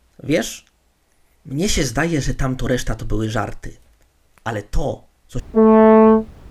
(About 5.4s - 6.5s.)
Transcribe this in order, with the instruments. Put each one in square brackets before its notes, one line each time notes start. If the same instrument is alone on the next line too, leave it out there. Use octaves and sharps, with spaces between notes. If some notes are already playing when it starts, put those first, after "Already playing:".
[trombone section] A3